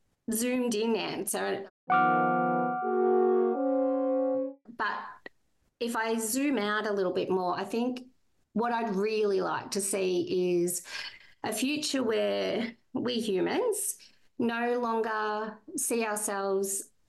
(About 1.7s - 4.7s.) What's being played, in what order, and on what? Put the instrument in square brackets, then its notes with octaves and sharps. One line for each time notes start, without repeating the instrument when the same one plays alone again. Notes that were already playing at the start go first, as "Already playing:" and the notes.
[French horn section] D#3 F3 B3 [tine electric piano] F#5 D6 F6
[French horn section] A#3 F#4 G#4
C#4 C5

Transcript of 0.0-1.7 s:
zoomed in answer.